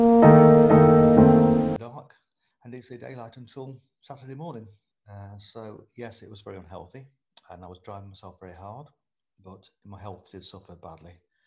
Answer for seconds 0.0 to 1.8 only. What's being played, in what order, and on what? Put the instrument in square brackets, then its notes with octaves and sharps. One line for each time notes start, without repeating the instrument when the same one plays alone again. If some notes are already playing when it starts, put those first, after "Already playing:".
Already playing: [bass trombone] A#3
[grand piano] D#3 A3 D#4 A4 D#5
[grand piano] D#3 A3 D#4 A4 D#5 [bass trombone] A#3
[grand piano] D#3 A3 C4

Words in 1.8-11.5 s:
dark and it's the daylight until saturday morning uh, so yes it was very unhealthy and I was driving myself very hard, but my health did suffer badly.